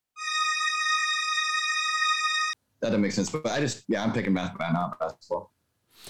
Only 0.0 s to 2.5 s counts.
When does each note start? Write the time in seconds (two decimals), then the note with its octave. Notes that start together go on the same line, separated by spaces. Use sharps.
0.15 D#6 A#6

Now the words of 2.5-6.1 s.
that doesn't make sense. But I just yeah, I'm picking basketball, not basketball.